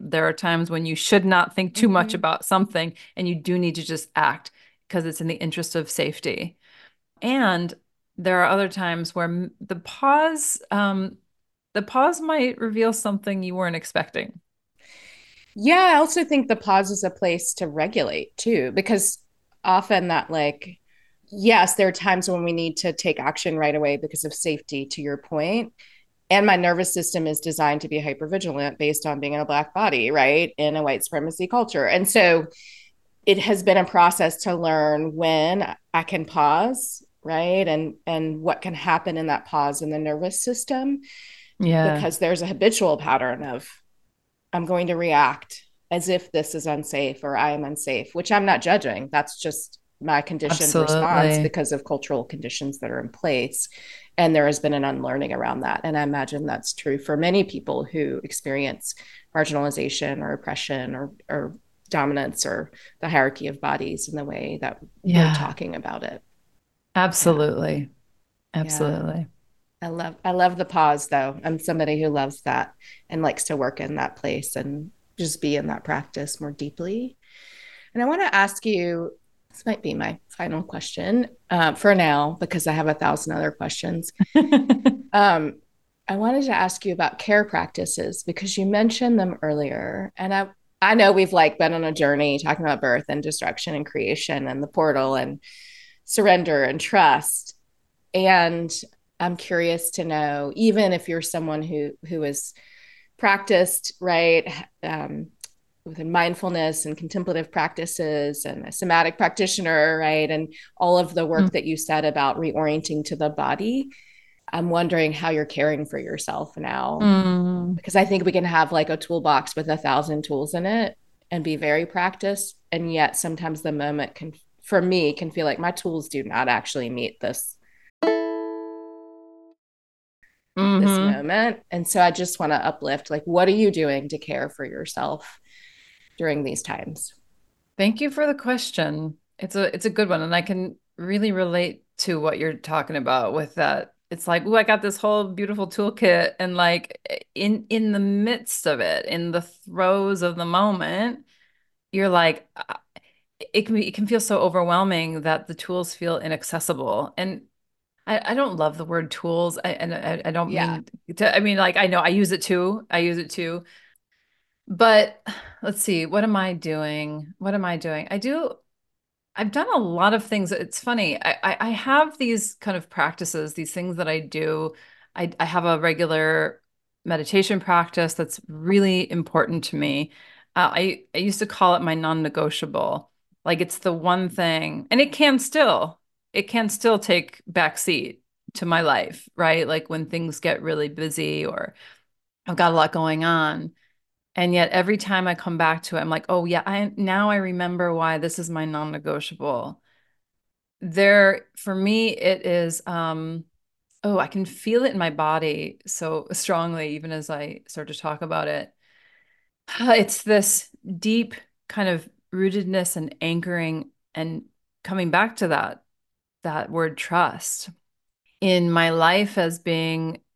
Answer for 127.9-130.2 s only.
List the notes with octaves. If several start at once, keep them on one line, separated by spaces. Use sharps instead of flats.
E4 A4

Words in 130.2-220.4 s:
mm-hmm. this moment. And so I just want to uplift like, what are you doing to care for yourself during these times? Thank you for the question. It's a it's a good one. And I can really relate to what you're talking about with that. It's like, oh, I got this whole beautiful toolkit. And like in in the midst of it, in the throes of the moment, you're like, uh, it can be, it can feel so overwhelming that the tools feel inaccessible. And I, I don't love the word tools. I, and I, I don't yeah. mean to, I mean, like, I know I use it too. I use it too. But let's see, what am I doing? What am I doing? I do, I've done a lot of things. It's funny. I, I, have these kind of practices, these things that I do. I, I have a regular meditation practice that's really important to me. Uh, I, I used to call it my non negotiable. Like it's the one thing, and it can still, it can still take backseat to my life, right? Like when things get really busy or I've got a lot going on. And yet every time I come back to it, I'm like, oh yeah, I now I remember why this is my non-negotiable. There for me, it is um, oh, I can feel it in my body so strongly, even as I start to talk about it. It's this deep kind of rootedness and anchoring and coming back to that that word trust in my life as being